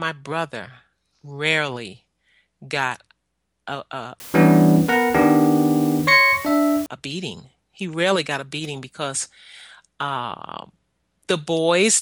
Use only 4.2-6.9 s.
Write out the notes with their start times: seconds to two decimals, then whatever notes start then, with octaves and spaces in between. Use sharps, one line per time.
4.34 E3 G3 B3 C#4 D4 E4
4.88 B3 A#4 B4 F#5 A#5
5.15 D#3 B3 D4 G4
6.07 C#5 C6 C#6 A#6 C#7
6.45 D4 E5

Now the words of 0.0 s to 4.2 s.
my brother rarely got a, a,